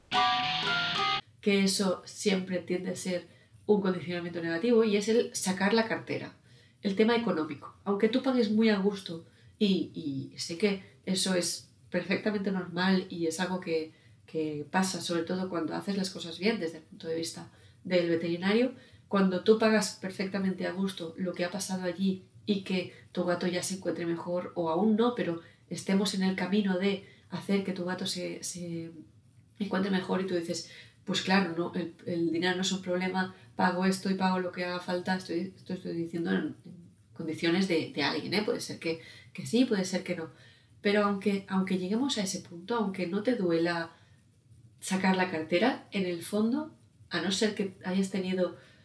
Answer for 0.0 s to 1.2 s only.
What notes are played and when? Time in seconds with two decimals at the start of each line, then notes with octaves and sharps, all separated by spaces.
0.13 C3 A#3 F#5 B5 D6
0.44 D3 E3
0.63 B4 F5
0.95 C#2 G4 G#4 D#6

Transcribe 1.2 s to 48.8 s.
que eso siempre tiende a ser un condicionamiento negativo y es el sacar la cartera, el tema económico. Aunque tú pagues muy a gusto y, y sé que eso es perfectamente normal y es algo que, que pasa sobre todo cuando haces las cosas bien desde el punto de vista del veterinario, cuando tú pagas perfectamente a gusto lo que ha pasado allí y que tu gato ya se encuentre mejor o aún no, pero estemos en el camino de hacer que tu gato se, se encuentre mejor y tú dices, pues claro, no, el, dinero no es un problema, pago esto y pago lo que haga falta, estoy, esto estoy diciendo en, condiciones de, de, alguien, ¿eh? puede ser que, que, sí, puede ser que no. Pero aunque, aunque lleguemos a ese punto, aunque no te duela sacar la cartera, en el fondo, a no ser que hayas tenido